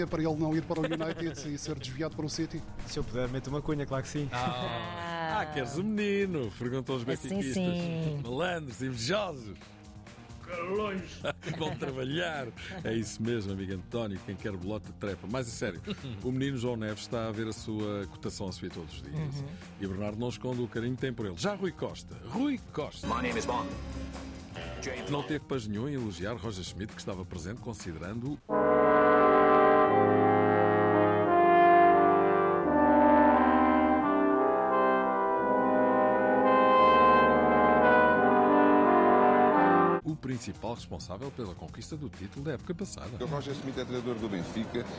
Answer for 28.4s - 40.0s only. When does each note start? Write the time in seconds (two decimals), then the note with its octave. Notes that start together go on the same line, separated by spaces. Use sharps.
28.49 D#2 D3 G#3 B3 B4
28.84 B4
29.18 G4
29.87 G#2 F3 C4
30.56 C4
30.91 D#4
31.26 G2 D3 F3 F4
31.94 D4
32.63 D#2 D#3 B3 D4
33.31 C4
34.01 C2 C3 G3 D4
34.35 G#4
34.70 C5
35.04 B4
35.38 C2 B2 G#3 C4
36.08 B4
36.42 C5
36.77 D#2 D3 G#3 B3
37.45 C5
37.80 B4
38.14 G2 D3 G#3 B3 C4
38.48 D4
38.84 F4
39.17 D4
39.52 G2 F3 C4 D4